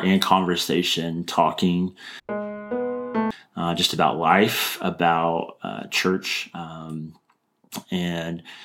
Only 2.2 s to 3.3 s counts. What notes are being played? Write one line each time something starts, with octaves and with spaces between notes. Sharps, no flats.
G#3
B3
A3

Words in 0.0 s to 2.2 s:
in conversation, talking